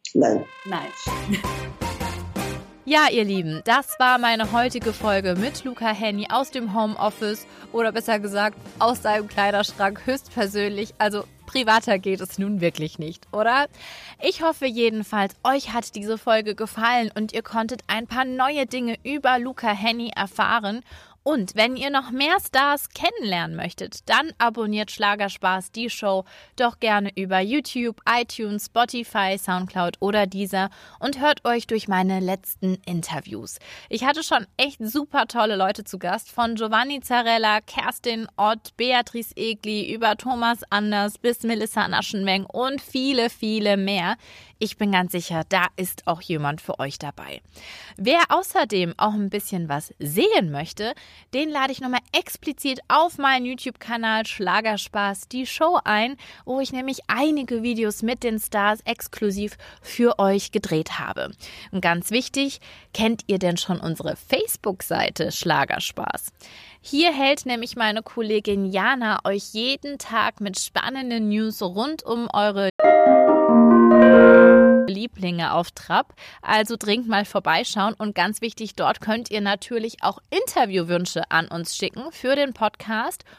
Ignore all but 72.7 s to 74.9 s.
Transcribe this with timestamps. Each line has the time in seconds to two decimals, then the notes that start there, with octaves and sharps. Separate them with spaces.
72.80 D#5
72.84 D#4 G4 F5
73.06 C4 D#5
73.27 D#4 G4
73.49 A#3
73.71 F4
73.91 A#3 D#5
74.02 C5
74.13 F4 A#4
74.24 C5
74.34 A#3 C5